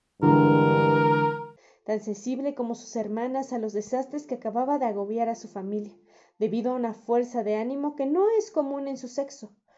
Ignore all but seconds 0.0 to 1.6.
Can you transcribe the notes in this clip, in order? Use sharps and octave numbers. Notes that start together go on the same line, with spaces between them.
G2 D3 E3 G#3 A#4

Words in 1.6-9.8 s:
tan sensible como sus hermanas a los desastres que acababa de agobiar a su familia, debido a una fuerza de ánimo que no es común en su sexo.